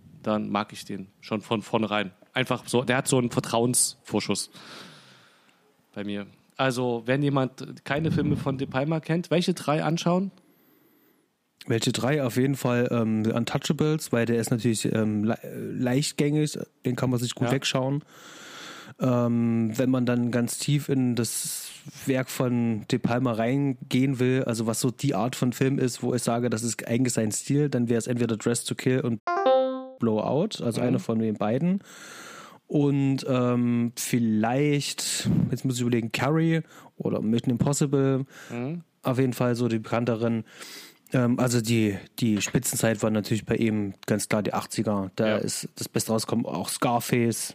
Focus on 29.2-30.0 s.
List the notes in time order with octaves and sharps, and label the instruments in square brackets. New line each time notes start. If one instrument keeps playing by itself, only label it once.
[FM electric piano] F4
G4
C4